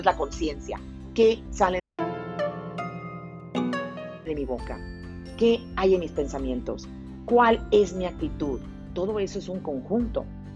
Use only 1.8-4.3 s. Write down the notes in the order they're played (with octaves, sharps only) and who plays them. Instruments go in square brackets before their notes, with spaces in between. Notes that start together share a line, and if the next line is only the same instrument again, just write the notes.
[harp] B1 E2 F3 [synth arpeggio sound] E4 [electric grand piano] F4 A4 F5
[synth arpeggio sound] D5 [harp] C#6
[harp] B1 [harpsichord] F5 [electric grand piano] D#6 C7
[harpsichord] B1 G#4 D6 [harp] A3 F#4 [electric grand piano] B3
[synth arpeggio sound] C#5
[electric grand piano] D#5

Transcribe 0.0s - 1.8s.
la conciencia. ¿Qué sale